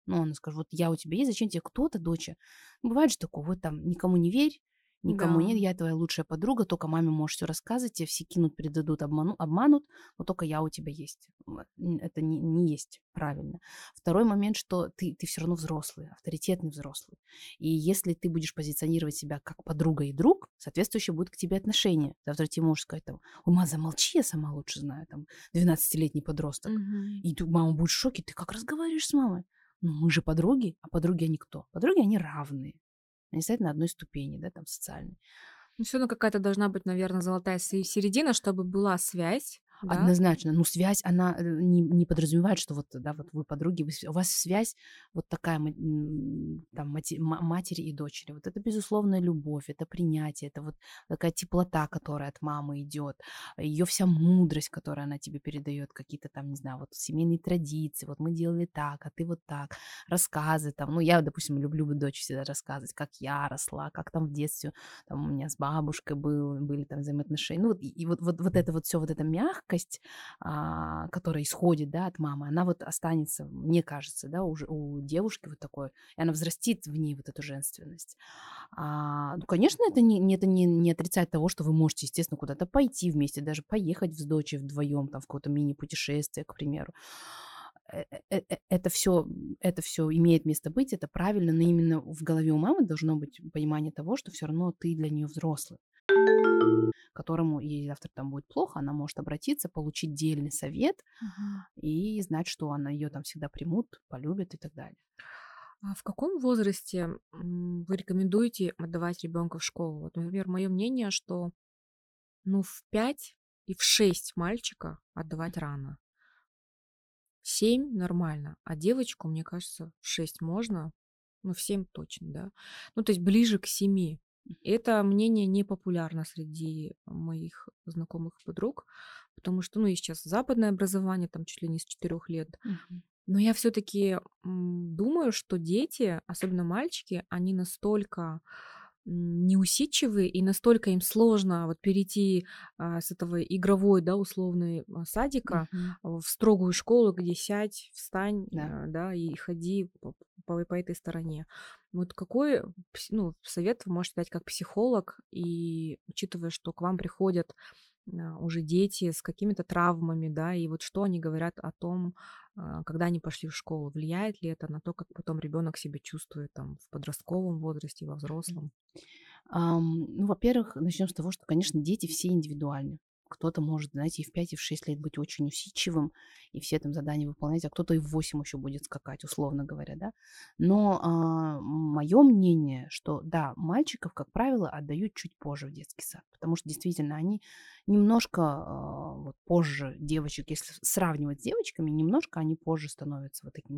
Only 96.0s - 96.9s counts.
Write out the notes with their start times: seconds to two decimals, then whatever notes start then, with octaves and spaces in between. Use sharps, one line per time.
96.09 G4
96.16 A3
96.27 A4
96.38 A3
96.44 F4
96.61 A#2 E4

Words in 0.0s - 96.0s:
Ну, она скажет, вот я у тебя есть, зачем тебе кто-то, доча? Бывает же такое, вот там никому не верь, Никому да. нет, я твоя лучшая подруга, только маме можешь все рассказывать, тебе все кинут, предадут, обману, обманут, но только я у тебя есть. Это не, не есть правильно. Второй момент, что ты, ты все равно взрослый, авторитетный взрослый. И если ты будешь позиционировать себя как подруга и друг, соответствующее будет к тебе отношение. Завтра тебе можешь сказать, там, ума замолчи, я сама лучше знаю, там, 12-летний подросток. Угу. И ты, мама будет в шоке, ты как разговариваешь с мамой? Ну, мы же подруги, а подруги они кто? Подруги, они равные. Они стоят на одной ступени, да, там социальной. Ну, все равно какая-то должна быть, наверное, золотая середина, чтобы была связь да? Однозначно. Ну, связь, она э, не, не подразумевает, что вот, да, вот вы подруги, вы, у вас связь вот такая, там, мати, матери и дочери. Вот это безусловная любовь, это принятие, это вот такая теплота, которая от мамы идет, ее вся мудрость, которую она тебе передает, какие-то там, не знаю, вот семейные традиции, вот мы делали так, а ты вот так, рассказы там, ну, я, допустим, люблю дочь всегда рассказывать, как я росла, как там в детстве, там у меня с бабушкой был, были там взаимоотношения, ну, вот, и, вот, вот, вот это вот все, вот это мягкое, мягкость, а, которая исходит, да, от мамы, она вот останется, мне кажется, да, уже у девушки вот такой, и она взрастит в ней вот эту женственность. А, ну, конечно, это не, это не, не отрицает того, что вы можете, естественно, куда-то пойти вместе, даже поехать с дочей вдвоем, там, в какое-то мини-путешествие, к примеру э, э, э, это все, это все имеет место быть, это правильно, но именно в голове у мамы должно быть понимание того, что все равно ты для нее взрослый